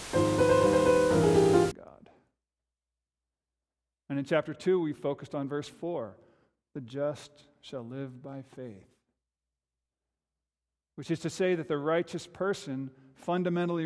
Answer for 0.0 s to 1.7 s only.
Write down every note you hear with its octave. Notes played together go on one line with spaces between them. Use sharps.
G#1 G#2 F3 C5
B4
C5
D#2 D#3 G3 B4
C5
B4
A1 G2 E3 A#4
G#4
G4
F4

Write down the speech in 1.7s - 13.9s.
God. And in chapter 2, we focused on verse 4 the just shall live by faith. Which is to say that the righteous person fundamentally